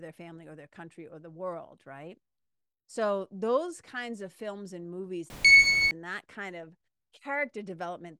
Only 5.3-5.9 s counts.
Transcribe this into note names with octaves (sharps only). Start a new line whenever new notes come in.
C#7